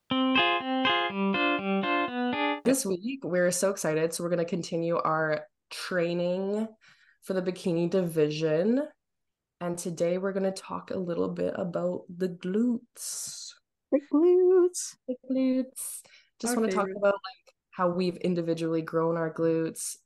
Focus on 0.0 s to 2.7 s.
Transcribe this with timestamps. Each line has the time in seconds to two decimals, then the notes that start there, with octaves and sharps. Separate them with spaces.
0.11 C4
0.36 F4 G#4 C5
0.60 C4
0.85 F4 G#4 C5
1.10 G3
1.34 D4 F4 C5
1.59 G3
1.83 D4 F4 C5
2.08 B3
2.33 D4 G#4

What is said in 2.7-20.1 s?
this week we're so excited so we're going to continue our training for the bikini division and today we're going to talk a little bit about the glutes The glutes. the glutes. Just Our want to talk about like how we've individually grown our glutes,